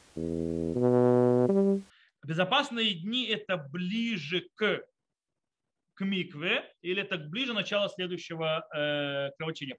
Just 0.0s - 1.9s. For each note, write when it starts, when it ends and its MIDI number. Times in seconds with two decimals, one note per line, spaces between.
0.16 0.71 40
0.75 1.46 47
1.48 1.74 55